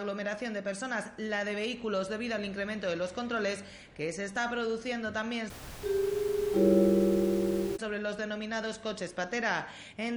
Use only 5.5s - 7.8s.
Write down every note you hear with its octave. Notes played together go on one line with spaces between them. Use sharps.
G4 G#4
G3 E4 F4 G4 A#4 C#5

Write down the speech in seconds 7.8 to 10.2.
sobre los denominados coches patera. En